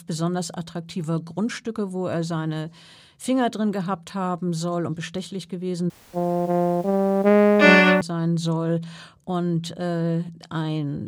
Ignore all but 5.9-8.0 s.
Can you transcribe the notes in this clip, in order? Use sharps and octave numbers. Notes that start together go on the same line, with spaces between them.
F3
F3
G3
G#3
F#3 D4